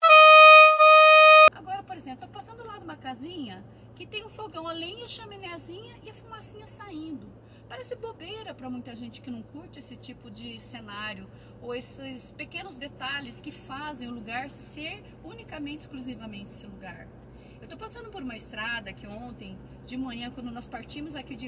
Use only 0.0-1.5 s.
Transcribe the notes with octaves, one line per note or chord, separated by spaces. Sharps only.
E5
D#5
D#5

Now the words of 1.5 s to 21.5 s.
Agora, por exemplo, estou passando lá de uma casinha que tem um fogão a lenha, chaminézinha e a fumacinha saindo. Parece bobeira para muita gente que não curte esse tipo de cenário ou esses pequenos detalhes que fazem o lugar ser unicamente, exclusivamente esse lugar. Eu estou passando por uma estrada que ontem, de manhã, quando nós partimos aqui de